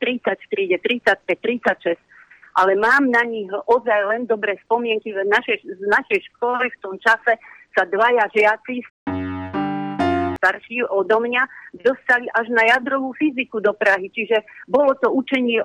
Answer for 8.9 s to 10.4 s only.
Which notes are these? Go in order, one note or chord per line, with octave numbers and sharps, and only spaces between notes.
F#2
D3 G3
F#2 F4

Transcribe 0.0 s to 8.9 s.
30 v triede, 35, 36. Ale mám na nich ozaj len dobré spomienky, v našej, v našej škole v tom čase sa dvaja žiaci